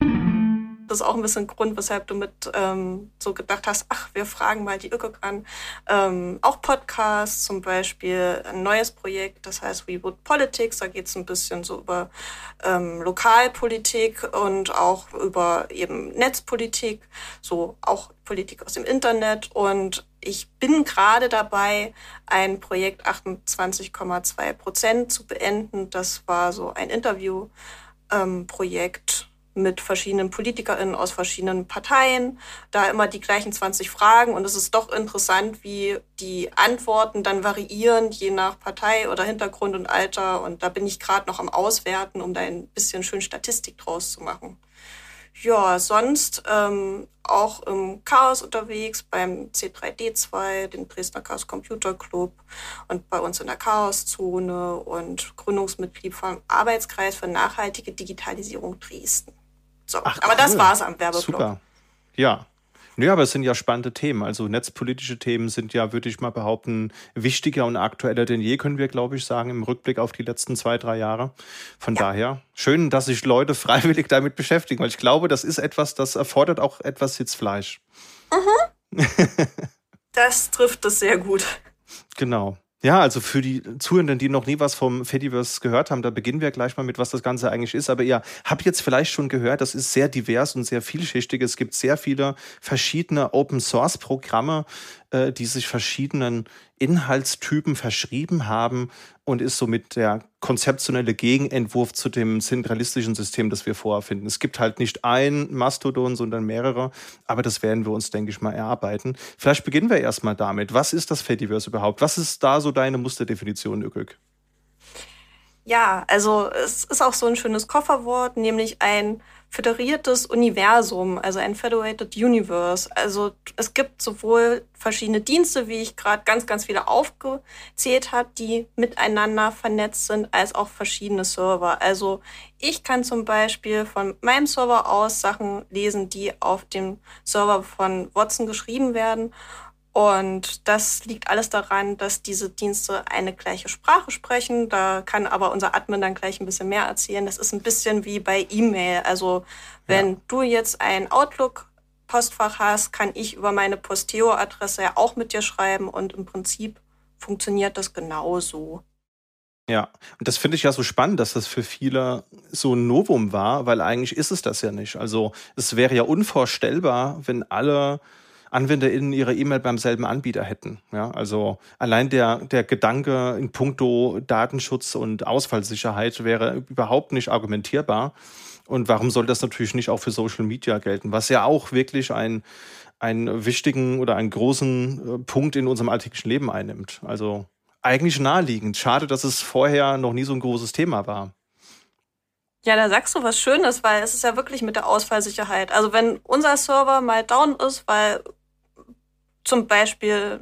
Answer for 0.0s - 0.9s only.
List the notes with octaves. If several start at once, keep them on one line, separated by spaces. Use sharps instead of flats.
D4
A#3
F#3
F3
A3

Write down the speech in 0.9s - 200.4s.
das ist auch ein bisschen Grund, weshalb du mit ähm, so gedacht hast, ach, wir fragen mal die ÖKOK an. Ähm, auch Podcasts zum Beispiel, ein neues Projekt, das heißt Reboot Politics, da geht es ein bisschen so über ähm, Lokalpolitik und auch über eben Netzpolitik so auch Politik aus dem Internet. Und ich bin gerade dabei, ein Projekt 28,2 Prozent zu beenden. Das war so ein Interviewprojekt ähm, mit verschiedenen PolitikerInnen aus verschiedenen Parteien, da immer die gleichen 20 Fragen und es ist doch interessant, wie die Antworten dann variieren, je nach Partei oder Hintergrund und Alter und da bin ich gerade noch am Auswerten, um da ein bisschen schön Statistik draus zu machen. Ja, sonst ähm, auch im Chaos unterwegs, beim C3D2, dem Dresdner Chaos Computer Club und bei uns in der Chaoszone und Gründungsmitglied vom Arbeitskreis für nachhaltige Digitalisierung Dresden. So, Ach, aber cool. das war's am Werbeblock. Super. Ja, Nö, aber es sind ja spannende Themen. Also netzpolitische Themen sind ja, würde ich mal behaupten, wichtiger und aktueller denn je, können wir, glaube ich, sagen, im Rückblick auf die letzten zwei, drei Jahre. Von ja. daher schön, dass sich Leute freiwillig damit beschäftigen, weil ich glaube, das ist etwas, das erfordert auch etwas Sitzfleisch. Mhm. das trifft es sehr gut. Genau. Ja, also für die Zuhörenden, die noch nie was vom Fediverse gehört haben, da beginnen wir gleich mal mit, was das Ganze eigentlich ist. Aber ihr habt jetzt vielleicht schon gehört, das ist sehr divers und sehr vielschichtig. Es gibt sehr viele verschiedene Open-Source-Programme, äh, die sich verschiedenen Inhaltstypen verschrieben haben und ist somit der konzeptionelle Gegenentwurf zu dem zentralistischen System, das wir vorfinden. Es gibt halt nicht ein Mastodon, sondern mehrere, aber das werden wir uns, denke ich mal, erarbeiten. Vielleicht beginnen wir erstmal damit. Was ist das Fediverse überhaupt? Was ist da so deine Musterdefinition, Ükök? Ja, also es ist auch so ein schönes Kofferwort, nämlich ein föderiertes Universum, also ein Federated Universe. Also es gibt sowohl verschiedene Dienste, wie ich gerade ganz, ganz viele aufgezählt habe, die miteinander vernetzt sind, als auch verschiedene Server. Also ich kann zum Beispiel von meinem Server aus Sachen lesen, die auf dem Server von Watson geschrieben werden. Und das liegt alles daran, dass diese Dienste eine gleiche Sprache sprechen. Da kann aber unser Admin dann gleich ein bisschen mehr erzählen. Das ist ein bisschen wie bei E-Mail. Also wenn ja. du jetzt ein Outlook-Postfach hast, kann ich über meine Posteo-Adresse ja auch mit dir schreiben und im Prinzip funktioniert das genauso. Ja, und das finde ich ja so spannend, dass das für viele so ein Novum war, weil eigentlich ist es das ja nicht. Also es wäre ja unvorstellbar, wenn alle AnwenderInnen ihre E-Mail beim selben Anbieter hätten. Ja, also allein der, der Gedanke in puncto Datenschutz und Ausfallsicherheit wäre überhaupt nicht argumentierbar. Und warum soll das natürlich nicht auch für Social Media gelten? Was ja auch wirklich ein, einen wichtigen oder einen großen äh, Punkt in unserem alltäglichen Leben einnimmt. Also eigentlich naheliegend. Schade, dass es vorher noch nie so ein großes Thema war. Ja, da sagst du was Schönes, weil es ist ja wirklich mit der Ausfallsicherheit. Also wenn unser Server mal down ist, weil zum Beispiel